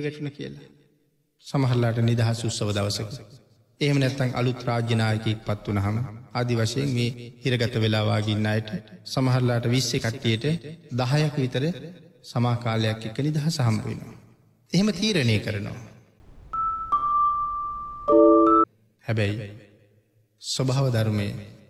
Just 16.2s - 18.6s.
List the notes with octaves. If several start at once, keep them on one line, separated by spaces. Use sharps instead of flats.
E6
D6
E4 A4 D5 D6
E6